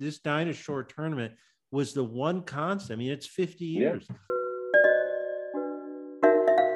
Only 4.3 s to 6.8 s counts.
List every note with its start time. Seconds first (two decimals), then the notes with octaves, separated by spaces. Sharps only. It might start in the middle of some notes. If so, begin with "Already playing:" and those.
Already playing: F#4 B4
4.74 D5
4.84 F#4 A4 C5 D#5
5.54 D4 F#4 B4
6.23 D#4 F#4 A#4 C#5 E5
6.48 E5
6.58 F5